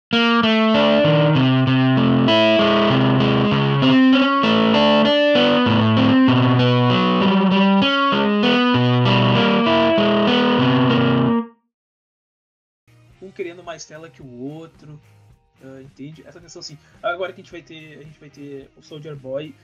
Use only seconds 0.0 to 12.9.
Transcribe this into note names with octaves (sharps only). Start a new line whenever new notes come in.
A#3
A3
D4
D#3
C3
C3
A3
E4
G#3
C3
G#3
C#3
C4
C#4
A3
D4
D4
B3
A2
C4
B2
B3
F#3
G3
G3
C#4
G#3
B3
B2
G3
A#3
E4
G#3
B3
C3
A#3